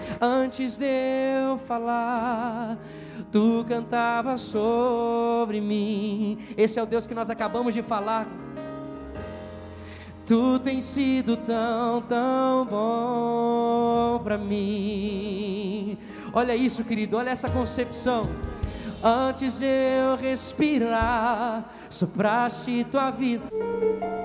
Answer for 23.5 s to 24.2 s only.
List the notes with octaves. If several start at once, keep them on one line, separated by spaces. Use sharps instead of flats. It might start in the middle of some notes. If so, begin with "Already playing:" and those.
Already playing: G2 A4
A#4
A4
F5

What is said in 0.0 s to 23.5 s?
Antes de eu falar, tu cantava sobre mim. Esse é o Deus que nós acabamos de falar. Tu tens sido tão, tão bom para mim. Olha isso, querido, olha essa concepção. Antes eu respirar, sopraste tua vida.